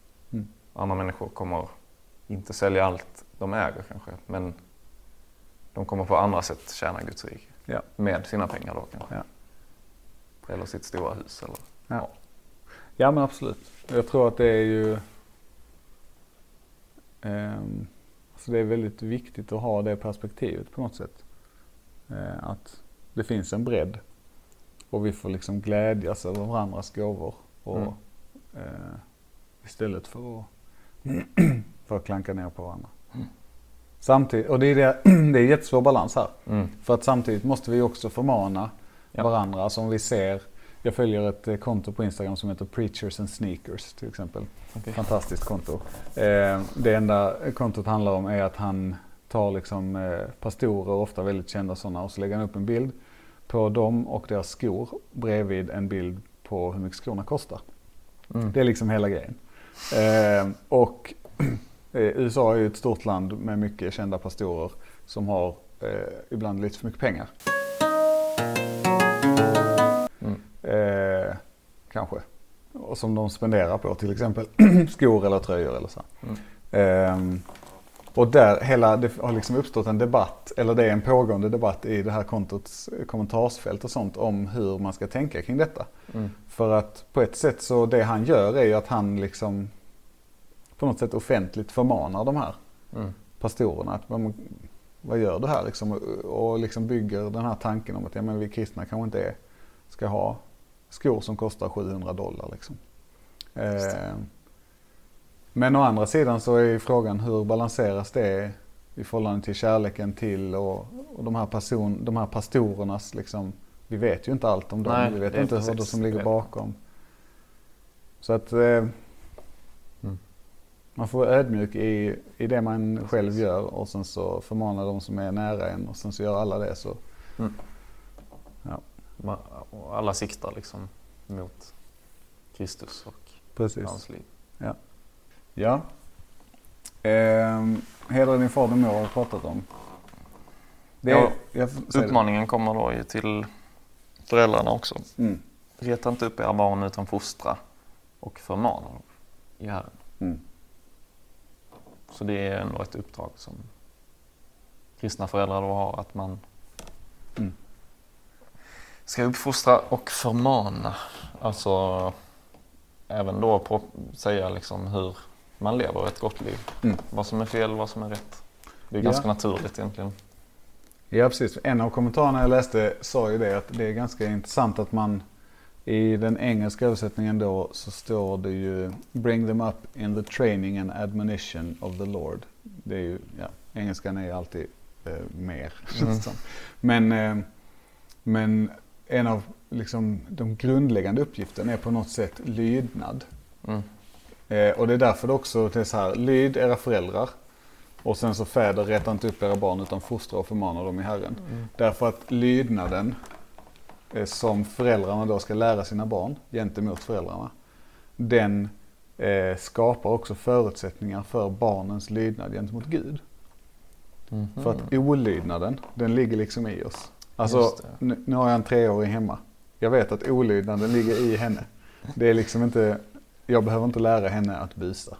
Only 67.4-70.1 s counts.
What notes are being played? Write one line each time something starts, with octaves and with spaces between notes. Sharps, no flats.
C#5
D#4
A#2
C5
F#3
G#4
C#3
A2
D#4
B3